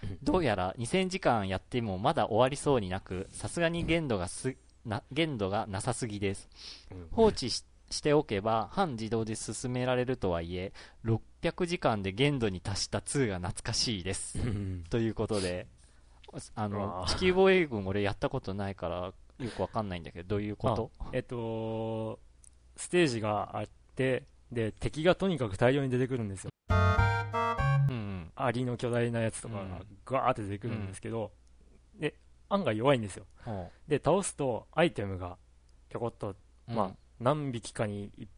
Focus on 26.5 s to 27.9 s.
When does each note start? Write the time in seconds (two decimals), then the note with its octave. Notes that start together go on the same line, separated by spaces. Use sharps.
26.70 F#2 A3 D#5 F5
26.98 G#2 A#4 F5 G5
27.33 A#3 E5
27.58 C#3 C#5 G5